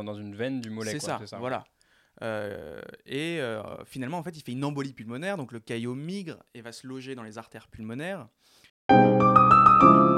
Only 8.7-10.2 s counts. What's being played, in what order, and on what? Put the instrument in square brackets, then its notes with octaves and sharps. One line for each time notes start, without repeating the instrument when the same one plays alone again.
[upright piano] B2 G3 C4 D#4 G#4 [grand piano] G5
[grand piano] D6
D#6
E6
D#6
[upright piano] C#3 F3 G#3 C4 E4 [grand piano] D6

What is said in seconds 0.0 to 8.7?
dans une veine du mollet. C'est quoi, ça, voilà. Euh, et euh, finalement, en fait, il fait une embolie pulmonaire, donc le caillot migre et va se loger dans les artères pulmonaires.